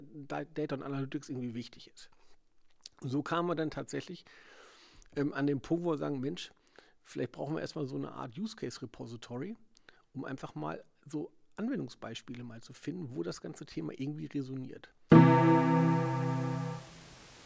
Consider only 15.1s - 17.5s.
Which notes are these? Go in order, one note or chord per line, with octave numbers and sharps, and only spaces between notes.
C3 E3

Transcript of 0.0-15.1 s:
Data und Analytics irgendwie wichtig ist. Und so kamen wir dann tatsächlich ähm, an den Punkt, wo wir sagen, Mensch, vielleicht brauchen wir erstmal so eine Art Use-Case-Repository, um einfach mal so Anwendungsbeispiele mal zu finden, wo das ganze Thema irgendwie resoniert.